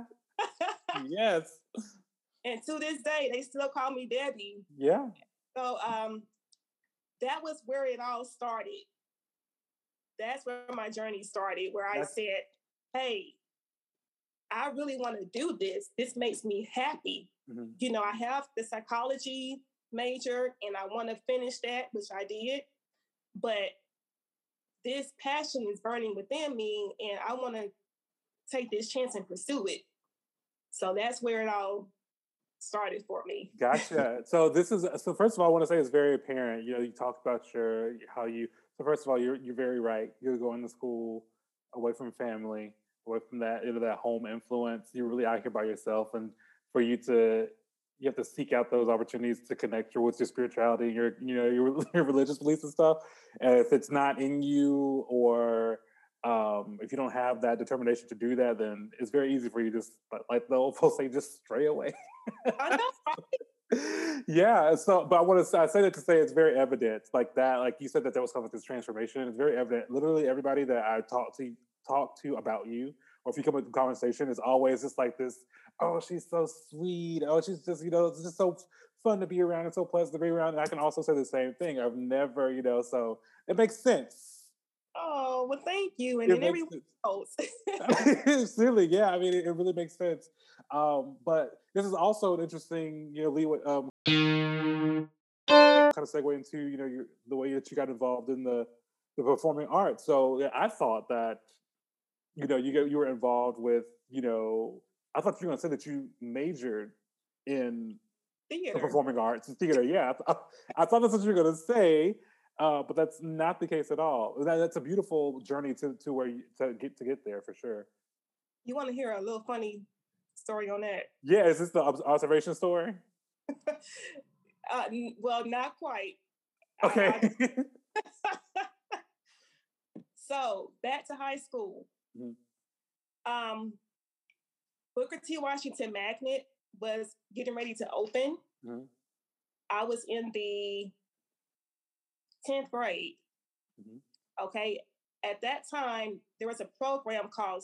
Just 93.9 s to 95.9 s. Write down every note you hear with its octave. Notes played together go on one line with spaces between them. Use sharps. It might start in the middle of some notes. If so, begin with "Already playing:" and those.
D#3
D4 C5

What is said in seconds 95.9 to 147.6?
kind of segue into, you know, your, the way that you got involved in the, the performing arts. So yeah, I thought that, you know, you get, you were involved with, you know, I thought you were going to say that you majored in theater. performing arts and theater. Yeah, I, I, thought that's what you were going to say, uh, but that's not the case at all. That, that's a beautiful journey to to where you, to get to get there for sure. You want to hear a little funny story on that? Yeah, is this the observation story? uh, well, not quite. Okay. so back to high school. Mm-hmm. Um, Booker T. Washington Magnet was getting ready to open. Mm-hmm. I was in the 10th grade. Mm-hmm. Okay. At that time, there was a program called